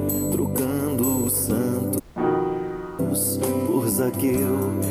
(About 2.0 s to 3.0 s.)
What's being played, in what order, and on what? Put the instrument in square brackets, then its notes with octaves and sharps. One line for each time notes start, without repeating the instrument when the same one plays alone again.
[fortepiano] F2 B2 D#3